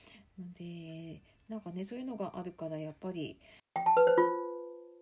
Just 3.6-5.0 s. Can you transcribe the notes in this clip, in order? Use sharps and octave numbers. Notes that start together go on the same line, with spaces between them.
G5
A5
B4
C5
F4